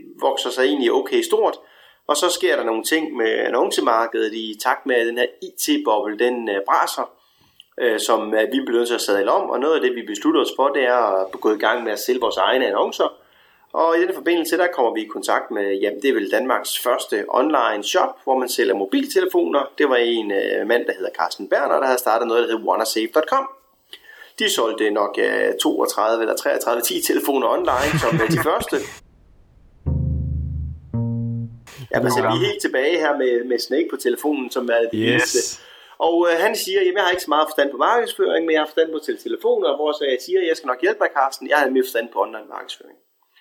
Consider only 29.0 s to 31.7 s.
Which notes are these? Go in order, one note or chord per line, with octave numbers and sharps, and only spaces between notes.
D1 D#2 C3
A#2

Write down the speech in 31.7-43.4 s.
Ja, altså, vi er helt tilbage her med, med Snake på telefonen, som er det yes. eneste. Og uh, han siger, at jeg har ikke så meget forstand på markedsføring, men jeg har forstand på telefoner, hvor så jeg siger, at jeg skal nok hjælpe dig, Carsten. Jeg har mere forstand på online markedsføring.